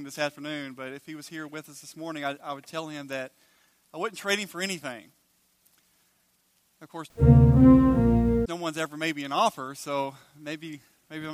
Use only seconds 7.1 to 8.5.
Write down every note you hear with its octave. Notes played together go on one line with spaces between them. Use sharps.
D2 C3 A#3
A#1 A#2 C4
A#1 A#2 A#3